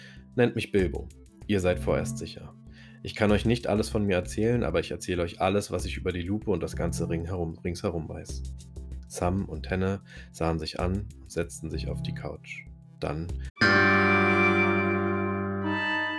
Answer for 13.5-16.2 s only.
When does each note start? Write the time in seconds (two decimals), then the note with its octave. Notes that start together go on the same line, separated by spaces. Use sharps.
13.61 G2 F#3 F4 D6 F6 G6 A6
15.64 D#4 A5 B5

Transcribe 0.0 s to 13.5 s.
Nennt mich Bilbo. Ihr seid vorerst sicher. Ich kann euch nicht alles von mir erzählen, aber ich erzähle euch alles, was ich über die Lupe und das ganze Ring herum, ringsherum weiß. Sam und Tenne sahen sich an und setzten sich auf die Couch. Dann